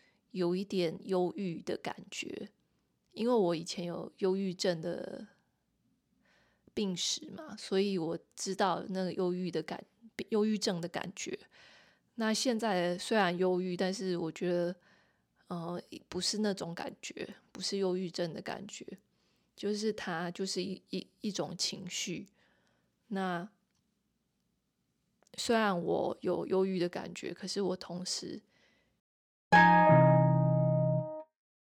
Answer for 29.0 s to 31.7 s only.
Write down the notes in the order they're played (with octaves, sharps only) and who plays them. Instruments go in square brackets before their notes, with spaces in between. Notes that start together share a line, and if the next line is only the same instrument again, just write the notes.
[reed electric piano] F3 [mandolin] D#4 G#5
[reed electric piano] C3 E3 D#5